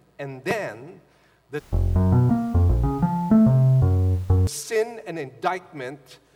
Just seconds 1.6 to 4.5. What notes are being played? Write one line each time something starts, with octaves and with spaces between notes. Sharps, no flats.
F1
F#2
B2
A#3
F2
A#1
C#3
F3
A3
C3
F#2
F#2